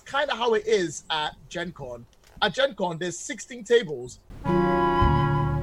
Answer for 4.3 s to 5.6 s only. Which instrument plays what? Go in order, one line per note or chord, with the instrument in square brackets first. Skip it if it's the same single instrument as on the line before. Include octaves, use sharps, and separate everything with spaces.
[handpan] D#3 F#3 F4 [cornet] C#4 [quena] B5
[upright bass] D2 A#2